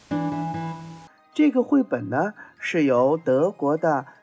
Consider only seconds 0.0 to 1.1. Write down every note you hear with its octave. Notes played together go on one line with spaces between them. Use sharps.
E3 D4
E3
E3